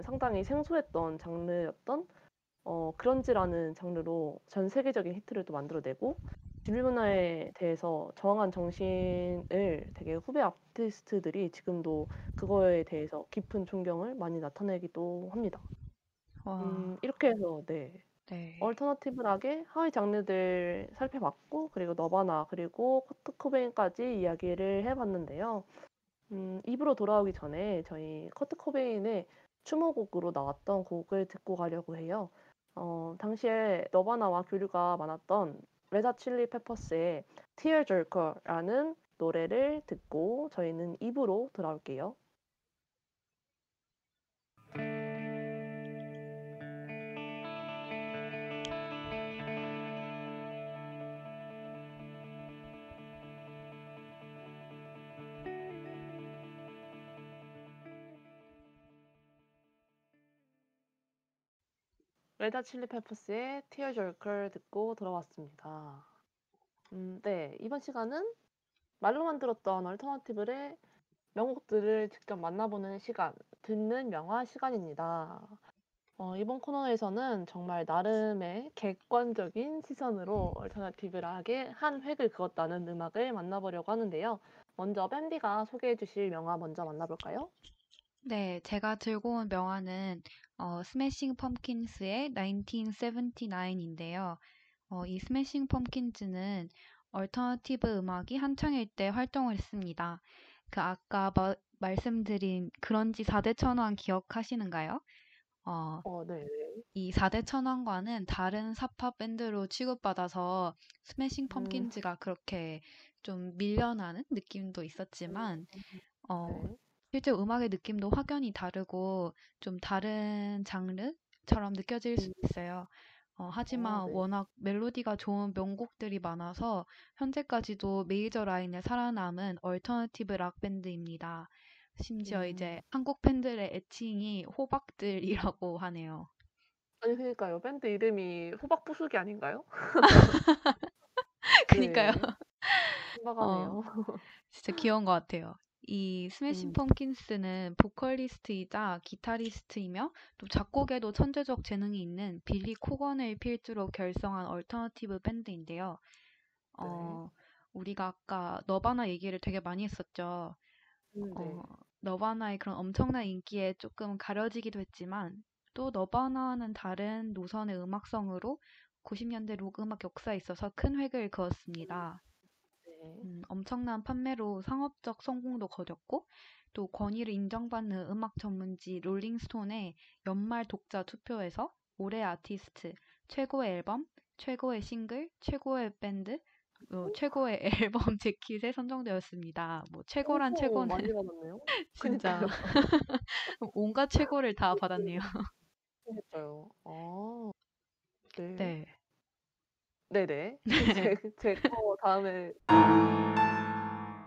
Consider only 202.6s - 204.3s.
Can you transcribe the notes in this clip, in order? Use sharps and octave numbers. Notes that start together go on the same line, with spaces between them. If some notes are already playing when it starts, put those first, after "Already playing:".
G#2 E3 A3 A#5
A5